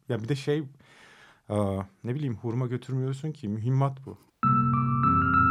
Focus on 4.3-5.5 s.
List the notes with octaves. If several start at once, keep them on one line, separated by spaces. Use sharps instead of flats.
C3 G3 A#3 E6
D6
F2 E3 G3 C4 E6
F6
E6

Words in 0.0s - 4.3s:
Ya bir de şey aa, ne bileyim hurma götürmüyorsun ki mühimmat bu.